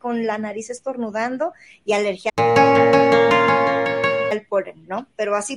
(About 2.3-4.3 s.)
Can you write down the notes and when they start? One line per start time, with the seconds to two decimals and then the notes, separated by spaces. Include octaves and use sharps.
2.38 A#2
2.56 C#4
2.75 A#2
2.93 C#4
3.12 A#3
3.31 F4
3.48 C#4
3.67 A#3
3.86 C#5
4.04 C#5